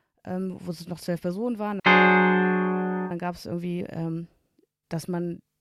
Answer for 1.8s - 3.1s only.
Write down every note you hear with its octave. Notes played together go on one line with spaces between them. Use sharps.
F#3 D4 G#4 C5